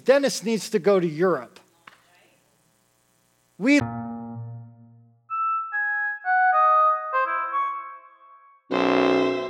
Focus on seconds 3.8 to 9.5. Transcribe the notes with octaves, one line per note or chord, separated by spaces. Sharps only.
A#2
E6
G#5
F#5
D#5
C5
E4
C#6
B1 F#2 C5 E5